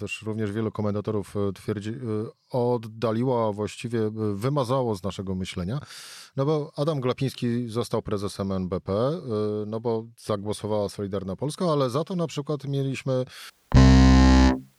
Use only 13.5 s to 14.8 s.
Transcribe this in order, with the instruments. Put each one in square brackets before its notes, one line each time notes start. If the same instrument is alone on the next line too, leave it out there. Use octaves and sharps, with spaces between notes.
[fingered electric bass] C2 C3